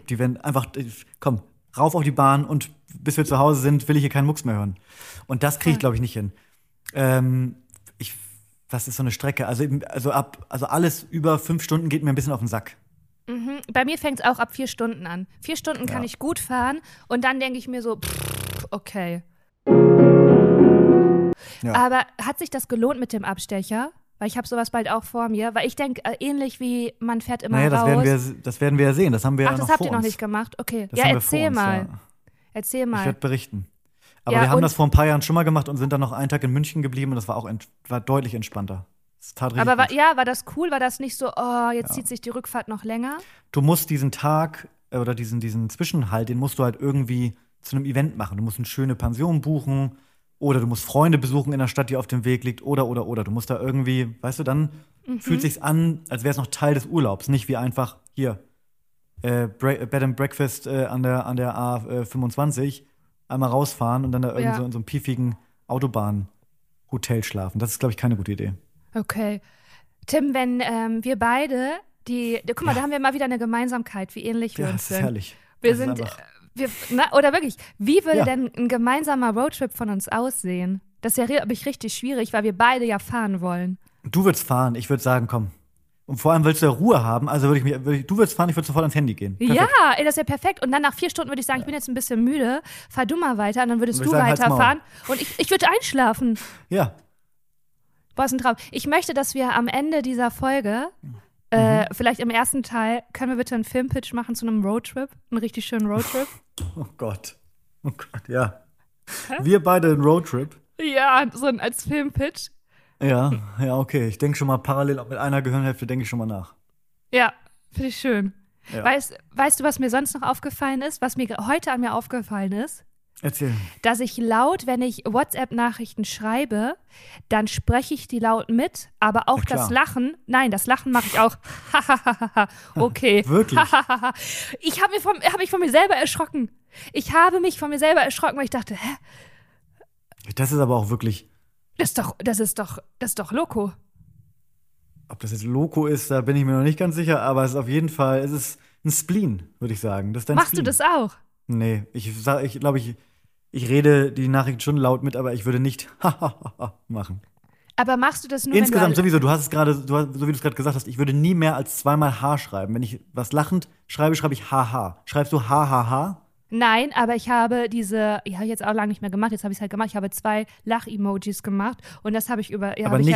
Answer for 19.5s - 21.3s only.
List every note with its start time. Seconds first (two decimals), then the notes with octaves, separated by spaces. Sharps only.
19.67 C#3 F3 A#3 C#4 G#4
19.98 C#3 F3 A#3 C#4 G#4
20.27 F#2 F3 G#3 B3
20.58 F#2 F3 G#3 B3
20.88 F3 B3 F#4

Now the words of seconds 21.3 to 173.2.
Ja. Aber hat sich das gelohnt mit dem Abstecher? Weil ich habe sowas bald auch vor mir. Weil ich denke, äh, ähnlich wie man fährt immer Naja, das raus. werden, wir, das werden wir ja sehen. Das haben wir Ach, ja noch das habt ihr noch uns. nicht gemacht? Okay. Das ja, erzähl uns, mal. Ja. Erzähl Ich mal. werde berichten. Aber Ja, wir haben das vor ein paar Jahren schon mal gemacht und sind dann noch einen Tag in München geblieben und das war auch war deutlich entspannter. Das tat richtig Aber war, ja, war das cool? War das nicht so, oh, jetzt zieht sich die Rückfahrt noch länger? Du musst diesen Tag oder diesen, diesen Zwischenhalt, den musst du halt irgendwie zu einem Event machen. Du musst eine schöne Pension buchen oder du musst Freunde besuchen in der Stadt, die auf dem Weg liegt oder oder oder. Du musst da irgendwie, weißt du, dann Mhm. fühlt sich's an, als wäre es noch Teil des Urlaubs, nicht wie einfach hier äh, Bre Bed and Breakfast äh, an der an der A25 einmal rausfahren und dann da irgendwie Ja. so in so einem piefigen Autobahnhotel schlafen. Das ist glaube ich keine gute Idee. Okay. Tim, wenn ähm, wir beide die, guck mal, da haben wir mal wieder eine Gemeinsamkeit, wie ähnlich wir Ja, uns das ist sind. herrlich. Wir Das ist sind, äh, wir, na, oder wirklich, wie würde Ja. denn ein gemeinsamer Roadtrip von uns aussehen? Das ist ja, glaube ich, richtig schwierig, weil wir beide ja fahren wollen. Du würdest fahren, ich würde sagen, komm. Und vor allem willst du ja Ruhe haben, also würde ich mir, würd ich, du würdest fahren, ich würde sofort ans Handy gehen. Perfekt. Ja, ey, das ist ja perfekt. Und dann nach vier Stunden würde ich sagen, ich bin jetzt ein bisschen müde, fahr du mal weiter und dann würdest Dann du weiterfahren und ich, ich würde einschlafen. Ja, Boah, ist ein Traum. Ich möchte, dass wir am Ende dieser Folge, äh, Mhm. vielleicht im ersten Teil, können wir bitte einen Filmpitch machen zu einem Roadtrip? Einen richtig schönen Roadtrip? oh Gott. Oh Gott, ja. Wir beide einen Roadtrip. ja, so ein, als Filmpitch. Ja, ja, okay. Ich denke schon mal parallel, mit einer Gehirnhälfte denke ich schon mal nach. Ja, finde ich schön. Ja. Weißt, weißt du, was mir sonst noch aufgefallen ist? Was mir heute an mir aufgefallen ist? Erzähl. Dass ich laut, wenn ich WhatsApp-Nachrichten schreibe, dann spreche ich die laut mit, aber auch das Lachen, nein, das Lachen mache ich auch. okay. Wirklich? ich habe hab mich von mir selber erschrocken. Ich habe mich von mir selber erschrocken, weil ich dachte, hä, Das ist aber auch wirklich, das ist doch, das ist doch, das ist doch Loco. ob das jetzt Loco ist, da bin ich mir noch nicht ganz sicher, aber es ist auf jeden Fall, es ist ein Spleen, würde ich sagen. Machst Spleen. du das auch? Nee, ich sag, ich glaube, ich, ich rede die Nachrichten schon laut mit, aber ich würde nicht machen. Aber machst du das nur, Insgesamt du sowieso, du hast es gerade, so wie du es gerade gesagt hast, ich würde nie mehr als zweimal H schreiben. Wenn ich was lachend schreibe, schreibe ich HH. Schreibst du HHH? Nein, aber ich habe diese, ja, jetzt auch lange nicht mehr gemacht, jetzt habe ich es halt gemacht. Ich habe zwei Lach-Emojis gemacht und das habe ich über, ja, Aber habe ich ja